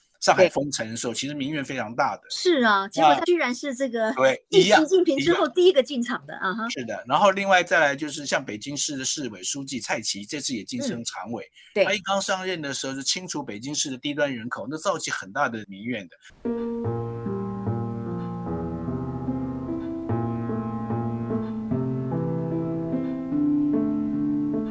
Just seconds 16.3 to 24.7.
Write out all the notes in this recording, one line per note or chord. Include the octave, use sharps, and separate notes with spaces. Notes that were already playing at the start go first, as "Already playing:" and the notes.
A#3
A#2
G3
A#2
F3
E2
C3
C4
E4
A#2
A3
A#2
A3
C3
E3
E4
C4
D3
A3
D3
A3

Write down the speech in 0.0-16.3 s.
上海封城的时候，其实民怨非常大的。是啊，结果他居然是这个对， 习近平之后第一个进场的啊哈。是的，然后另外再来就是像北京市的市委书记蔡奇，这次也晋升常委。对，他一刚上任的时候是清除北京市的低端人口，那造起很大的民怨的。